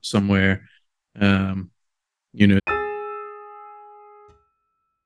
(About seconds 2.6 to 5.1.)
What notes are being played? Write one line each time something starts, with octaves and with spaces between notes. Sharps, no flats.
G#4 E6 A6 D#7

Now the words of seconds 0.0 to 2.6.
somewhere, um, you know,